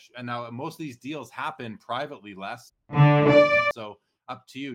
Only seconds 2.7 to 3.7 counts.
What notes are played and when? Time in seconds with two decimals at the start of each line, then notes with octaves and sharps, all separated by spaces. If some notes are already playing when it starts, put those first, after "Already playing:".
2.93 D3
3.28 D5